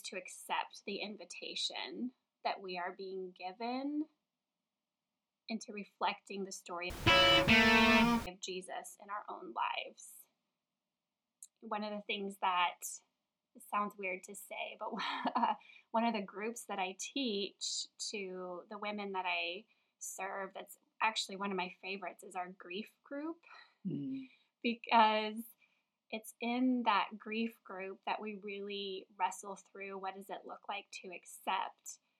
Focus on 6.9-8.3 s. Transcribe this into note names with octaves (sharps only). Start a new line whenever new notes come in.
E4 F4 C#5
A3 A#3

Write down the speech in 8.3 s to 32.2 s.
of Jesus in our own lives? One of the things that sounds weird to say, but one of the groups that I teach to the women that I serve, that's actually one of my favorites, is our grief group. Mm. Because it's in that grief group that we really wrestle through what does it look like to accept